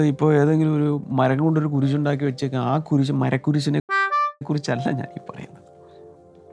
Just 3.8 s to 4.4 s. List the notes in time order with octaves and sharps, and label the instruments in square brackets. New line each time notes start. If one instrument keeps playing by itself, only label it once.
[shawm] G4
D5